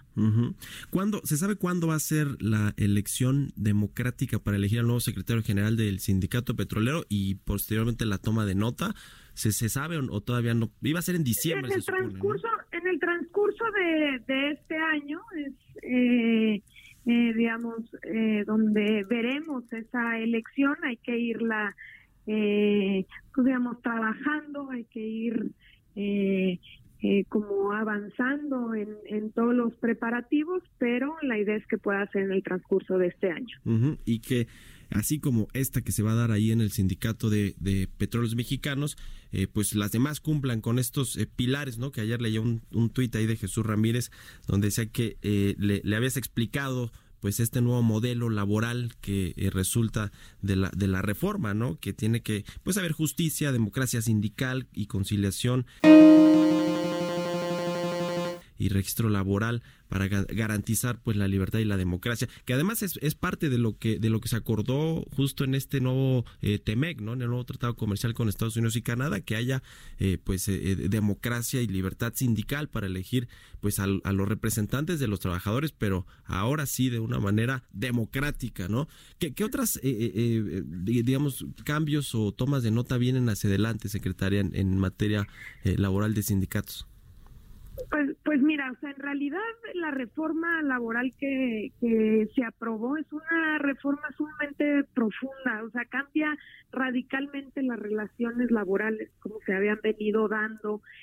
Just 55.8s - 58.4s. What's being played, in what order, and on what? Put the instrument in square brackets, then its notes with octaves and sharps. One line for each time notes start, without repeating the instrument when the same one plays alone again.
[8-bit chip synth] F3 [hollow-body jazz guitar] D#4